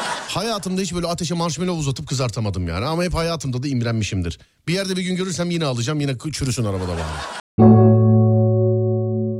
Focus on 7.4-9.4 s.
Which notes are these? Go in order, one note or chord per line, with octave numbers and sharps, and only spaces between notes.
A2 A3 F#4 C#5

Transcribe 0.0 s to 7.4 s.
Hayatımda hiç böyle ateşe marshmallow uzatıp kızartamadım yani. Ama hep hayatımda da imrenmişimdir. Bir yerde bir gün görürsem yine alacağım. Yine çürüsün arabada bari.